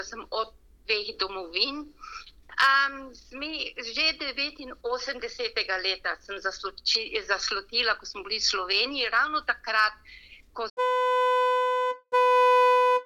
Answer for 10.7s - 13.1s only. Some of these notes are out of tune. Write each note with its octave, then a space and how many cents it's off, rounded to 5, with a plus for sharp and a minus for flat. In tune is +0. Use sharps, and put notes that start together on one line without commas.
B4 +30
B4 +20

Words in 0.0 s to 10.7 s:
sem od dveh domovin. Um, mi, že 89. leta sem zaslutila, ko smo bili v Sloveniji, ravno takrat, ko